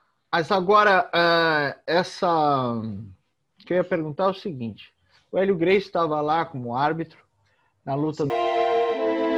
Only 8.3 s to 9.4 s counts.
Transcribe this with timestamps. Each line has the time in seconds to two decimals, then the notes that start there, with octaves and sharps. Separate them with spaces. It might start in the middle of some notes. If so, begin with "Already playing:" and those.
Already playing: F4 A#4 E5 G5
8.99 A3 C4 E4 A4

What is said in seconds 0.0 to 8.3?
Mas agora, é, essa que eu ia perguntar é o seguinte: o Hélio Grace estava lá como árbitro na luta Sim.